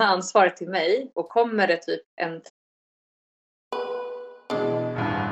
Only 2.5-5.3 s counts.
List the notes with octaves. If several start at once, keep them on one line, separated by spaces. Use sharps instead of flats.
B4
B2 E3 G#3 D4
D#1 A1 G2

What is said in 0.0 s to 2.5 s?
ansvaret till mig och kommer det typ en